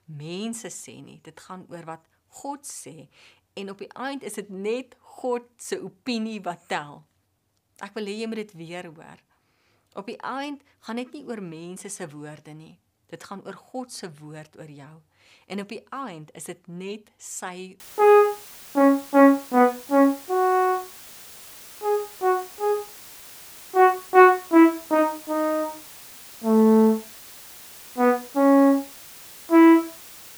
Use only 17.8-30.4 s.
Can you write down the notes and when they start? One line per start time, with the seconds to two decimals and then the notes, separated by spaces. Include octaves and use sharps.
17.99 G#4
18.76 C#4
19.14 C#4
19.52 B3
19.91 C#4
20.30 F#4
21.83 G#4
22.22 F#4
22.60 G#4
23.75 F#4
24.14 F#4
24.52 E4
24.91 D#4
25.29 D#4
26.44 A3
27.98 B3
28.36 C#4
29.52 E4